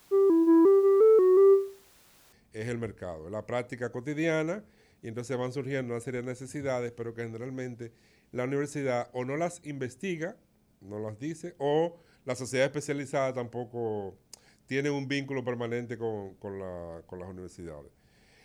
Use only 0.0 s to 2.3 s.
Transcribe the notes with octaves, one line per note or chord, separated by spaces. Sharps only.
G4
E4
E4
G4
G4
A4
F#4
G4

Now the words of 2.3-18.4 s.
es el mercado, la práctica cotidiana, y entonces van surgiendo una serie de necesidades, pero que generalmente la universidad o no las investiga, no las dice, o la sociedad especializada tampoco tiene un vínculo permanente con, con las universidades.